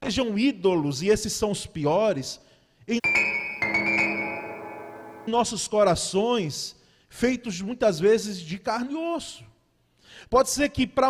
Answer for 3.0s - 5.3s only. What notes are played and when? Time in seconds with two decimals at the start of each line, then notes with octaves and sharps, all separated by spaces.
3.04 D7
3.15 C#7 D#7
3.62 C7
3.74 C#7
3.86 D7
3.98 C#7 D#7